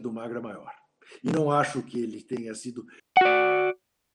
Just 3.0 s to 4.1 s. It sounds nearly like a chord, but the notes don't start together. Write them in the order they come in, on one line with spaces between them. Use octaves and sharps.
F#5 F#4 D5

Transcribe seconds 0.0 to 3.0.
do Magro é maior. E não acho que ele tenha sido.